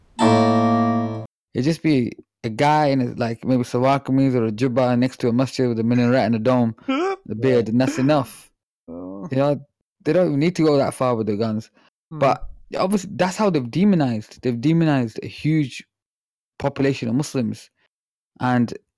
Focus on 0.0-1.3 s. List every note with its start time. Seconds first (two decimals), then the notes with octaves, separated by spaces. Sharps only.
0.19 A2 A#3 D#4 A5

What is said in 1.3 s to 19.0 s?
it'd just be a guy in like maybe salwar kameez or a jubba next to a masjid with a minaret and a dome, the beard, and that's enough. Uh, You know, they don't even need to go that far with the guns. hmm. But obviously, that's how they've demonized. They've demonized a huge population of Muslims, and